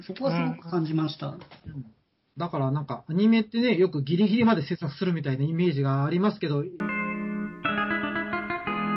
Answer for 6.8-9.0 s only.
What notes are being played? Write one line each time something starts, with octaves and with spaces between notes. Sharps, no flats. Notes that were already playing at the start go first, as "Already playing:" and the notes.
Already playing: F3 G#3 D4
C5
G#3 D4 E5
G#4
E4
D4
E4
F4
F4
E3 G#3 B3 D4 G#4